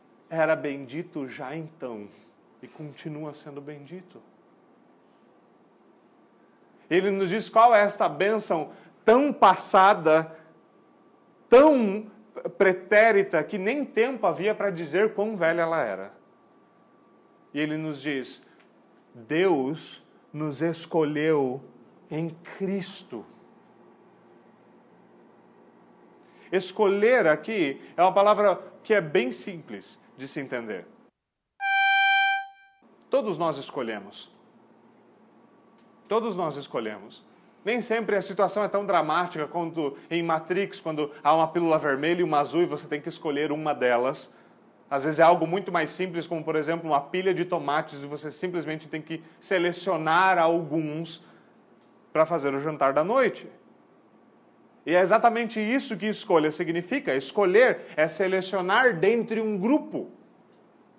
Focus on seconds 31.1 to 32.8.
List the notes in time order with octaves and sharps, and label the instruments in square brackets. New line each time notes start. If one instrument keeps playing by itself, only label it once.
[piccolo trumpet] G5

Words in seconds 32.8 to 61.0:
Todos nós escolhemos. Todos nós escolhemos. Nem sempre a situação é tão dramática quanto em Matrix, quando há uma pílula vermelha e uma azul e você tem que escolher uma delas. Às vezes é algo muito mais simples, como por exemplo uma pilha de tomates e você simplesmente tem que selecionar alguns para fazer o jantar da noite. E é exatamente isso que escolha significa. Escolher é selecionar dentre um grupo.